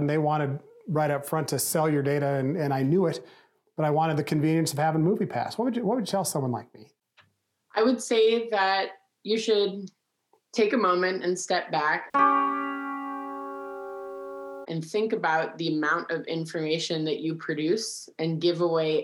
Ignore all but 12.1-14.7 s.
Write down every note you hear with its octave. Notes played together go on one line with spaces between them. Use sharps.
C#4 G4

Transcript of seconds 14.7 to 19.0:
and think about the amount of information that you produce and give away